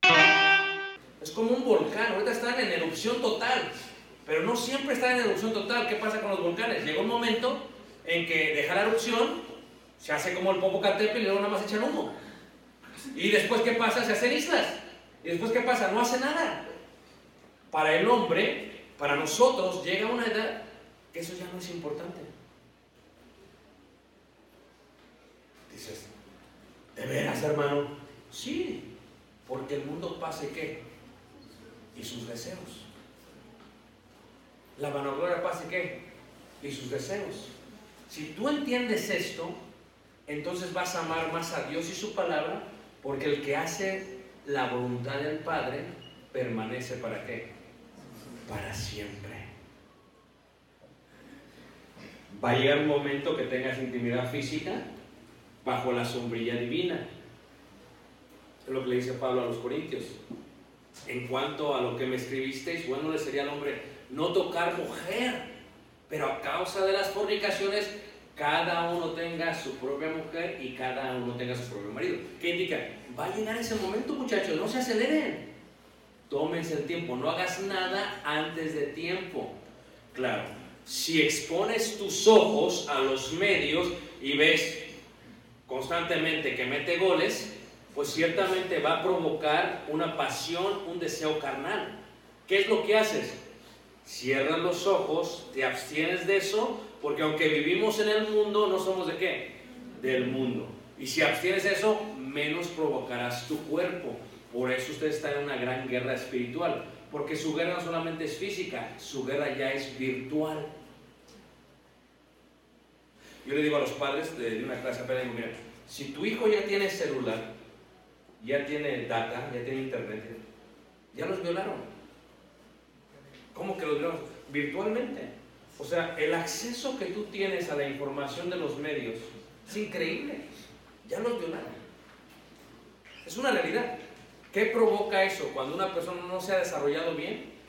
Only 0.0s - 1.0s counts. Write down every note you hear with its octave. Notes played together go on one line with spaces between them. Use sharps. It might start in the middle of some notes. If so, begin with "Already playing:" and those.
F#4
E3
D#4
G4